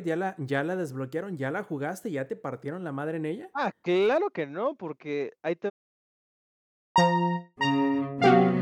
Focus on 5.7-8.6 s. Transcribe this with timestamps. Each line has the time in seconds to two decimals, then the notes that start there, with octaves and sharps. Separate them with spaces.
6.96 F3 A#5
7.61 C#3 A#5
8.22 C3 F#3 B3 F#4 G4 F5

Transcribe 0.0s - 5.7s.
¿Ya la, ya la desbloquearon? ¿Ya la jugaste? ¿Ya te partieron la madre en ella? Ah, claro que no, porque ahí te